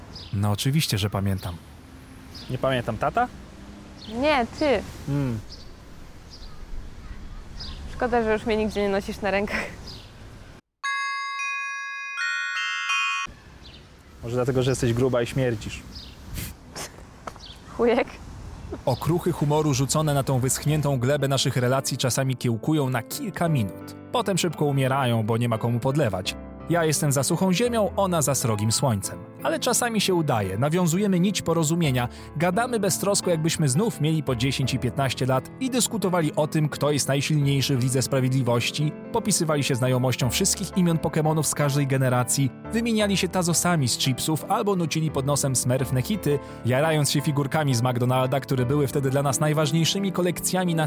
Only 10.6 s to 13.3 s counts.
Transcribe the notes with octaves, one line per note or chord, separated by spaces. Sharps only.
C#6 G#6 C7
D#7
F6 F#6 A#6
E6 A#6 C7 E7 F7 G7
C#6 E6 F6 D#7 F7 G7